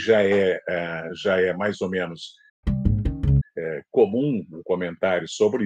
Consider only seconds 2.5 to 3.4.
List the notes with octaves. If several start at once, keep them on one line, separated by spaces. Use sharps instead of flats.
C3 G3
A#1 G#2
D#3 C#4
C#2 C#3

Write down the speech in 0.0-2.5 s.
já é, é já é mais ou menos